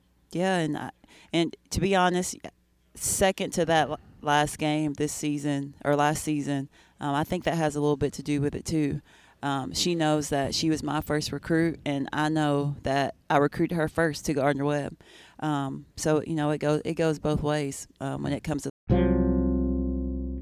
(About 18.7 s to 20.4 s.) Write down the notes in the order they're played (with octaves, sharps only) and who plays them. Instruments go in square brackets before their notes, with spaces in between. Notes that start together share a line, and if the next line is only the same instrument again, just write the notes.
[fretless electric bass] C2 C3 F3 F#3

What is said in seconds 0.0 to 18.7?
yeah, and I, and to be honest, second to that last game this season or last season, um, I think that has a little bit to do with it too. Um, she knows that she was my first recruit, and I know that I recruited her first to Gardner Webb. Um, so you know, it goes it goes both ways um, when it comes to